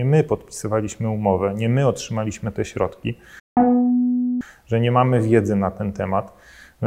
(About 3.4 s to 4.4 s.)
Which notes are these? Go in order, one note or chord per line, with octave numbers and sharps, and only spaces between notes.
B3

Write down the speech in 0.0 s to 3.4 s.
my podpisywaliśmy umowę, nie my otrzymaliśmy te środki,